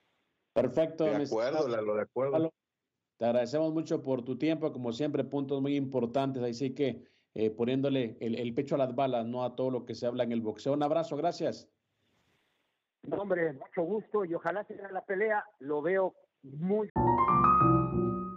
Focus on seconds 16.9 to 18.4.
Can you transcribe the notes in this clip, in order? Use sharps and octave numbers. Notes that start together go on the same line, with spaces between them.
B1 A#2 F#3 A5
A#5
C6
C#2 B2 F#3 D6
D#6
C2 C3 F3 D#6
B1 A#2 F#3